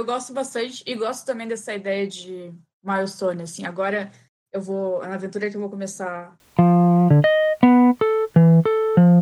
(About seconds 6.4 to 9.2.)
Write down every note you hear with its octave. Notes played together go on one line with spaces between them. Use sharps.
F3
D3
D#5
B3
A4
E3
A4
F3